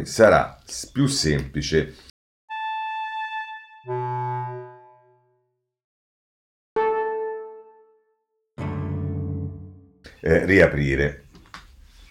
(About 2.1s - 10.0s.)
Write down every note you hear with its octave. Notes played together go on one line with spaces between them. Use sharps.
A5
B2
A4
C#2 F#2 D3 A3